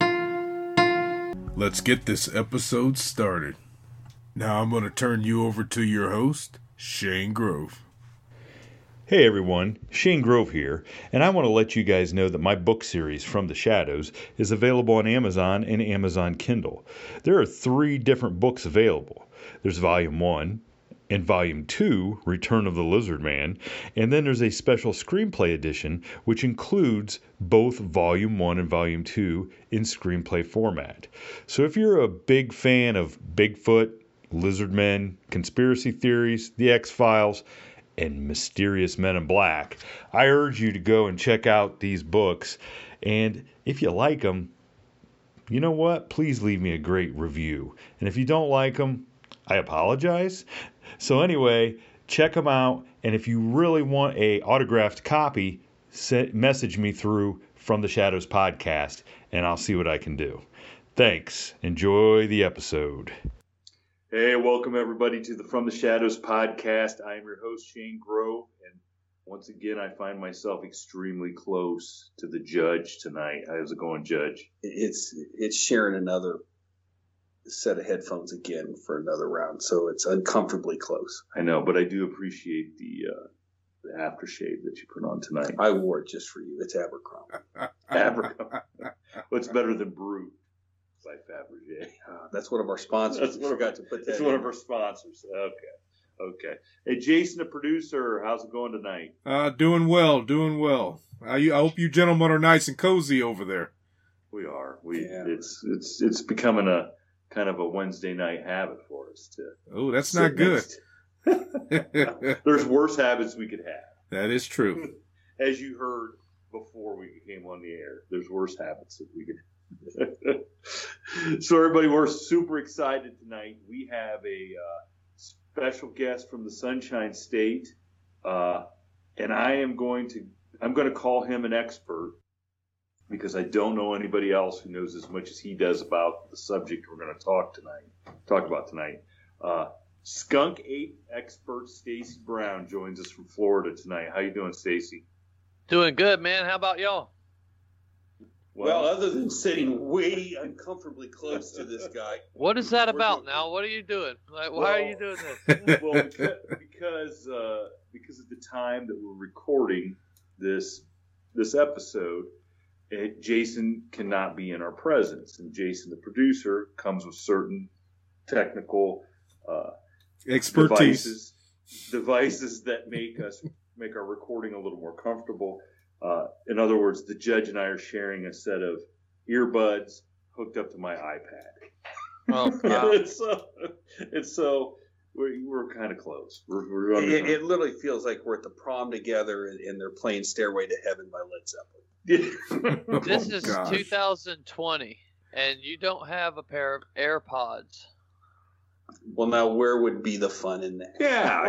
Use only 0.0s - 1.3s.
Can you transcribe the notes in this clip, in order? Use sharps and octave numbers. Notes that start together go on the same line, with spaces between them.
F4
F4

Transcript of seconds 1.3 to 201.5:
let's get this episode started. Now, I'm going to turn you over to your host, Shane Grove. Hey everyone, Shane Grove here, and I want to let you guys know that my book series, From the Shadows, is available on Amazon and Amazon Kindle. There are three different books available there's Volume 1, and Volume 2, Return of the Lizard Man, and then there's a special screenplay edition which includes both Volume 1 and Volume 2 in screenplay format. So if you're a big fan of Bigfoot, lizard men, conspiracy theories, the X Files, and mysterious men in black. I urge you to go and check out these books. And if you like them, you know what? Please leave me a great review. And if you don't like them, I apologize. So anyway, check them out. And if you really want a autographed copy, message me through from the Shadows podcast, and I'll see what I can do. Thanks. Enjoy the episode. Hey, welcome everybody to the From the Shadows podcast. I am your host, Shane Grove, and once again, I find myself extremely close to the judge tonight. How's it going, Judge? It's it's sharing another set of headphones again for another round, so it's uncomfortably close. I know, but I do appreciate the uh, the aftershave that you put on tonight. I wore it just for you. It's Abercrombie. Abercrombie. What's better than Brut? By Fabergé. Uh, that's one of our sponsors. that's one of, to put that That's one of our sponsors. Okay. Okay. Hey, Jason, the producer, how's it going tonight? Uh, doing well, doing well. I, I hope you gentlemen are nice and cozy over there. We are. We yeah. it's it's it's becoming a kind of a Wednesday night habit for us to. Oh, that's not good. There's worse habits we could have. That is true. As you heard before we came on the air, there's worse habits that we could so everybody, we're super excited tonight. We have a uh, special guest from the Sunshine State, uh, and I am going to I'm going to call him an expert because I don't know anybody else who knows as much as he does about the subject we're going to talk tonight. Talk about tonight. Uh, skunk ape expert Stacy Brown joins us from Florida tonight. How you doing, Stacy? Doing good, man. How about y'all? Well, well, other than sitting way uncomfortably close to this guy. What is that about now? What are you doing? Like, why well, are you doing this? well, because because, uh, because of the time that we're recording this this episode, it, Jason cannot be in our presence, and Jason, the producer, comes with certain technical uh, expertise devices, devices that make us make our recording a little more comfortable. Uh, in other words, the judge and I are sharing a set of earbuds hooked up to my iPad. Oh, wow. and so, and so we're, we're kind of close. We're, we're it, it, literally feels like we're at the prom together and, and they're playing Stairway to Heaven by Led Zeppelin. oh, this is gosh. 2020, and you don't have a pair of AirPods. Well, now where would be the fun in that? Yeah,